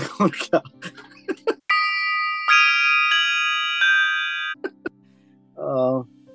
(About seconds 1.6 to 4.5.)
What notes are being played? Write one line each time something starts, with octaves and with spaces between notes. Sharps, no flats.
D#6 B6 D7
D#6 F6 G#6 D7 D#7 F7
G#6 F#7
G6